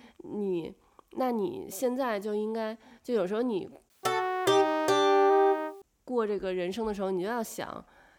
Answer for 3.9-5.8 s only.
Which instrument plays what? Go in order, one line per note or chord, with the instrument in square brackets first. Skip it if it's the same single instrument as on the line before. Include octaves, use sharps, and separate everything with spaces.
[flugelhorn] F#4 [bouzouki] A4
[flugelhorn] D#4 [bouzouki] G4
[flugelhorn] D4 [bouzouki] G4
[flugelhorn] D#4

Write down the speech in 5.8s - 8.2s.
过这个人生的时候，你就要想，